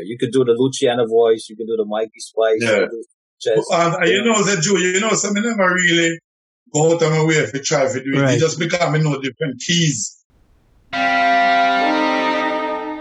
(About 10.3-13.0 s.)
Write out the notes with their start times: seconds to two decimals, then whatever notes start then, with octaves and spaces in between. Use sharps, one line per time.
10.93 G3 C4 F5
11.81 D#4 A4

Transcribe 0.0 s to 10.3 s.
You could do the Luciano voice, you could do the Mikey Spice, yeah. You, um, you know, the Jew, you know, some of them are really go out of my way if you try to do it. Right. They just become, you know, different keys.